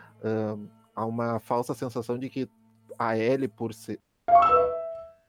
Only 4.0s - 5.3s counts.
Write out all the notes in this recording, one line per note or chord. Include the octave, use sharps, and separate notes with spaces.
F5
C#6
E6
B4
E5